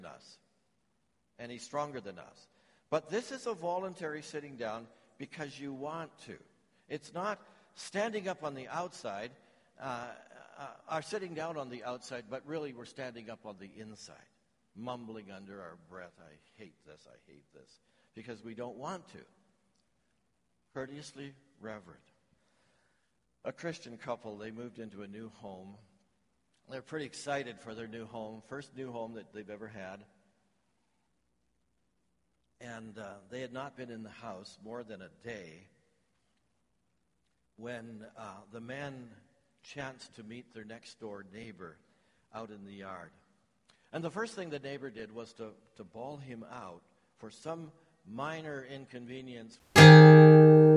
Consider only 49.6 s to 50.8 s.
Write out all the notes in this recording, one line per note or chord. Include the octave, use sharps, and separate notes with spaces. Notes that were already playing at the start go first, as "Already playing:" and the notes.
D#3 G4 G#4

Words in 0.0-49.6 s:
us and he's stronger than us. But this is a voluntary sitting down because you want to. It's not standing up on the outside uh, uh, are sitting down on the outside, but really we're standing up on the inside, mumbling under our breath, I hate this, I hate this, because we don't want to. Courteously reverent. A Christian couple, they moved into a new home. They're pretty excited for their new home, first new home that they've ever had. And uh, they had not been in the house more than a day when uh, the man chanced to meet their next door neighbor out in the yard. And the first thing the neighbor did was to, to bawl him out for some minor inconvenience